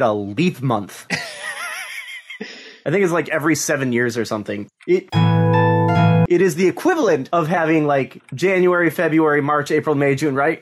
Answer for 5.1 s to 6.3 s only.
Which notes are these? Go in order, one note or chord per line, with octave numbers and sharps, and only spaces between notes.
A2 E3 B3 G#5
A5
F5
A2 E3 B3 G#5